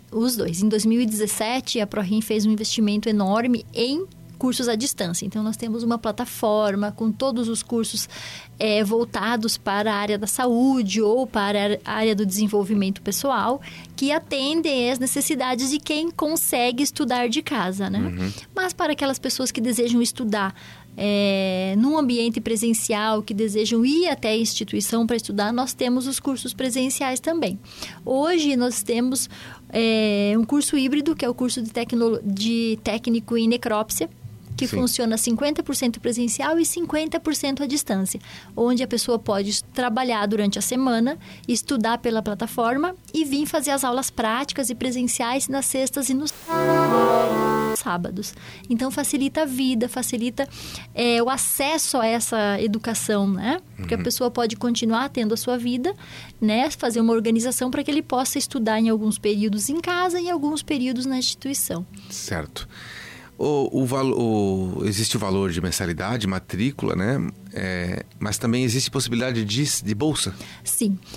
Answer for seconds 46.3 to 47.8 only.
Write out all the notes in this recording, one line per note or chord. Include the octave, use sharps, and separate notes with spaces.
D2 E4
E4
C3 E3 A#3
A#3
D2 A3